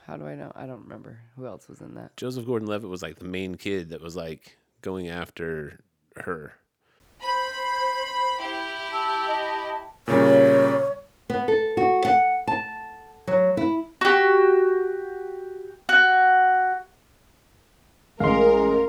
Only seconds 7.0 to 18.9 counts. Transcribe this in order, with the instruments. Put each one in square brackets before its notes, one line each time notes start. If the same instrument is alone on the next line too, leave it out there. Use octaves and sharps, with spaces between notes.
[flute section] C5 [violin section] B5
[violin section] E4 G4
[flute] A5 [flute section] E6
[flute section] D#5
[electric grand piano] A#2 C#3 G3 [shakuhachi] C#5
[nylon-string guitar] B3
A4
F#4
F#5
A5
F#3
E4
[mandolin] F#4 G4
F#4
[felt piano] A1 A2 D#5 [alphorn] G#3 [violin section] A#4 [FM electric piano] F5 C6